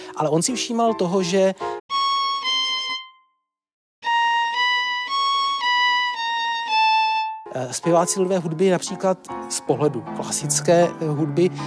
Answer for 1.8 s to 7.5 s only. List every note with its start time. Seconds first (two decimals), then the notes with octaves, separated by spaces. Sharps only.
1.90 C#6
2.43 C6
4.03 A#5
4.56 B5
5.09 C#6
5.62 B5
6.16 A#5
6.69 A5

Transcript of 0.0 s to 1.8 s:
ale on si všímal toho, že